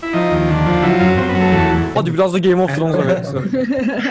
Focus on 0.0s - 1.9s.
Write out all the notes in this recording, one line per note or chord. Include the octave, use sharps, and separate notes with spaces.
E4
F3 D#4
D#2
D3
F3
F#3 E4
F#2 F4
F#2 C4
B3
F#3
A3
E2 A3
E2